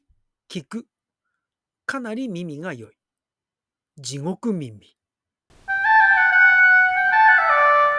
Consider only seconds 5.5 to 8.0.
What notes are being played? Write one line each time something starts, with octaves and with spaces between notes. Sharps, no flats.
G5
A5
G5
F#5
F#5
G5
A5
F#5
E5
D5